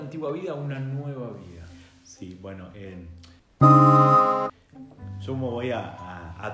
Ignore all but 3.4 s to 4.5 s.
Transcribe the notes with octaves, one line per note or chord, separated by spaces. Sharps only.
C#3 G#3 C4 D4 D#4 D#6